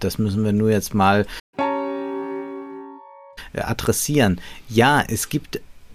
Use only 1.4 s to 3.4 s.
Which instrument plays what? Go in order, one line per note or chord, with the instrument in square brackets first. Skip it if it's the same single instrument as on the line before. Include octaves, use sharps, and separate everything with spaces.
[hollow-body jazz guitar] C#4 [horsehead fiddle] G4 [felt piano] C#5 A5 A#5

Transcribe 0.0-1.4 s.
Das müssen wir nur jetzt mal